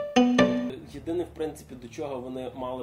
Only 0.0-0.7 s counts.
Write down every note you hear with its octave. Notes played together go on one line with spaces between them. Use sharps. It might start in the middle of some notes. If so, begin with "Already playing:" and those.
Already playing: D5
B3
B1 D5